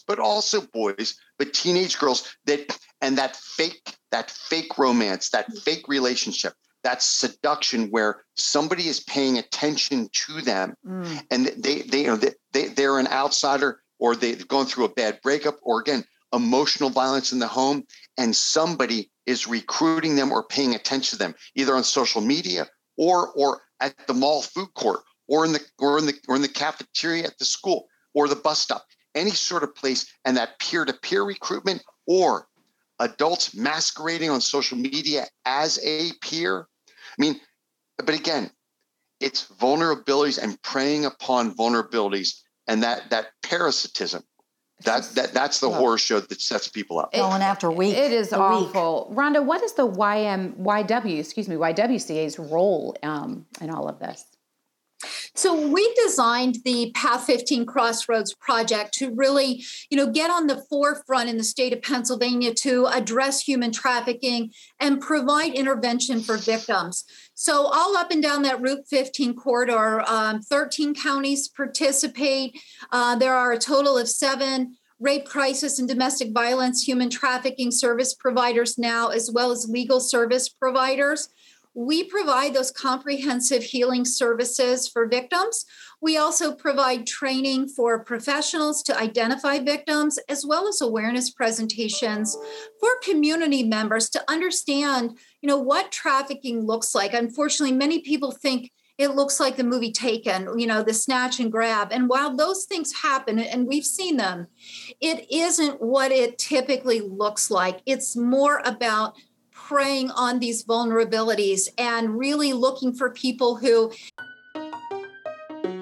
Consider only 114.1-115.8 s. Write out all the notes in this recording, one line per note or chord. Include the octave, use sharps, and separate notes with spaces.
F#6
D#4
A#5
G4
G6
D#5
D#4
F#3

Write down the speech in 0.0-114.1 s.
but also boys but teenage girls that and that fake that fake romance that fake relationship that seduction where somebody is paying attention to them mm. and they they you know they, they they're an outsider or they've gone through a bad breakup or again emotional violence in the home and somebody is recruiting them or paying attention to them either on social media or or at the mall food court or in the or in the or in the cafeteria at the school or the bus stop any sort of place and that peer-to-peer recruitment or adults masquerading on social media as a peer I mean, but again, it's vulnerabilities and preying upon vulnerabilities and that that parasitism. That, that that's the horror show that sets people up. Going after week. It is a awful. Week. Rhonda, what is the YM YW, excuse me, YWCA's role um, in all of this? So we designed the Path 15 Crossroads project to really, you know, get on the forefront in the state of Pennsylvania to address human trafficking and provide intervention for victims. So all up and down that Route 15 corridor, um, 13 counties participate. Uh, there are a total of seven rape crisis and domestic violence human trafficking service providers now, as well as legal service providers. We provide those comprehensive healing services for victims. We also provide training for professionals to identify victims, as well as awareness presentations for community members to understand, you know, what trafficking looks like. Unfortunately, many people think it looks like the movie Taken, you know, the snatch and grab. And while those things happen, and we've seen them, it isn't what it typically looks like. It's more about preying on these vulnerabilities and really looking for people who,